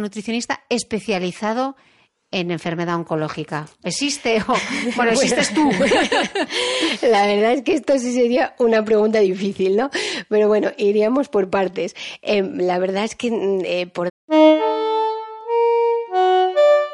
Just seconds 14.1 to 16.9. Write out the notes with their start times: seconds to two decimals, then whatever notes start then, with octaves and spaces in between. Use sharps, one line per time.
14.31 D#4
14.58 A4
15.45 A#4
16.11 F#4
16.56 D5